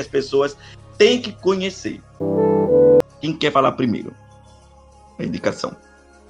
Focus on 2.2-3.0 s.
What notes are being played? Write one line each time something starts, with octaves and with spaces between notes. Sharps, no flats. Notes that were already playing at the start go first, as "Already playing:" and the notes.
Already playing: G2 E3 G3
A4
E2 D3 A3 B4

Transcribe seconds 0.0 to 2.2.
as pessoas têm que conhecer.